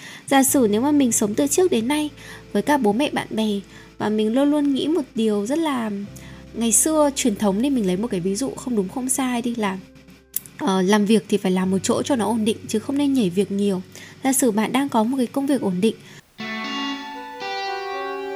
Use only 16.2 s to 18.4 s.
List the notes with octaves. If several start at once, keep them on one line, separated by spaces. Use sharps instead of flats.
A3 F#4
C#4 A5
A5
B4
G4 G5
F#4
C#4
G5